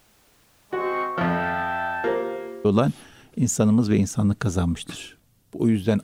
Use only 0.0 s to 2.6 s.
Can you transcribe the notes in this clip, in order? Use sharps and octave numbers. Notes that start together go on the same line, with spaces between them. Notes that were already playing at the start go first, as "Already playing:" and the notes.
G#3 C4 F#4 C#6
F2 F3 E5 G5 A5
A#3 F4 G4 C5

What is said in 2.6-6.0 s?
olan insanımız ve insanlık kazanmıştır. O yüzden